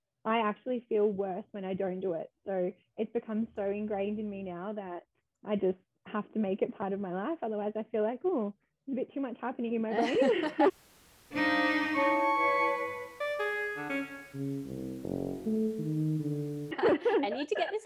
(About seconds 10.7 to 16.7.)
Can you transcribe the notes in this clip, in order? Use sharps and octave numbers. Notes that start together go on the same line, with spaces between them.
D4 D#4 C5 F5
E4 C#5 A5 C#6
B4
D5
G#4
D3
C#4
C#3
C2
F#1
A3
D#3
D3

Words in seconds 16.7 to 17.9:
I need to get this